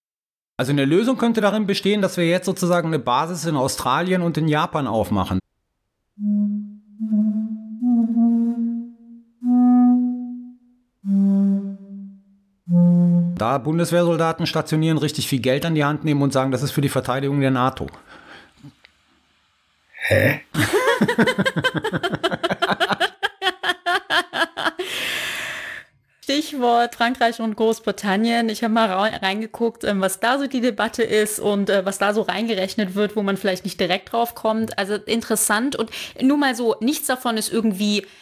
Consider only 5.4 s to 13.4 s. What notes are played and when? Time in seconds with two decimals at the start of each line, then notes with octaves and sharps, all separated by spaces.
6.18 G#3
7.00 A3
7.11 G#3
7.22 A3
7.81 B3
7.92 A#3
8.03 A3
8.13 A#3
9.43 B3
11.05 G3
12.68 F3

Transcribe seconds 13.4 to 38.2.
Da Bundeswehrsoldaten stationieren, richtig viel Geld an die Hand nehmen und sagen, das ist für die Verteidigung der NATO. Hä? Stichwort Frankreich und Großbritannien. Ich habe mal reingeguckt, ähm, was da so die Debatte ist und äh, was da so reingerechnet wird, wo man vielleicht nicht direkt drauf kommt. Also interessant und nur mal so, nichts davon ist irgendwie